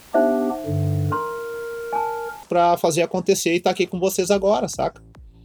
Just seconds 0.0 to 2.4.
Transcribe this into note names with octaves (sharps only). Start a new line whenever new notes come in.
B3 D4 D#4 G4 C5 E5
G2 D3
A#4 A#5 C6
G#5 A5